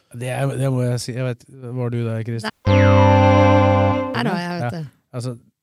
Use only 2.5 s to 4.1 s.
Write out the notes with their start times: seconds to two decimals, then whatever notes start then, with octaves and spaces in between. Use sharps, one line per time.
2.67 G2 C4 D4 C5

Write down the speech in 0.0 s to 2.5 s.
Det, er, det må jeg si. Jeg vet, var du der, Kristin?